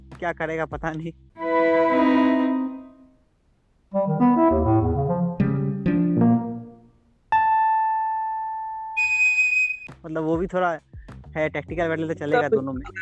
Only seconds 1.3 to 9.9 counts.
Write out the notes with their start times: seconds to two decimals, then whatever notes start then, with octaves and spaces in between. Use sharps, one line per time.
1.40 E4 B4
1.89 C4 D#4
3.94 G3
4.07 D#3
4.20 B3
4.36 E4
4.51 D#2
4.65 A2
4.81 E2
4.95 C#3
5.09 F3
5.40 C#3 G3
5.86 F3 D4
6.17 A#2 A#3
7.32 A5
8.97 D#7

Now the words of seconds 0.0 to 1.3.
क्या करेगा पता नहीं।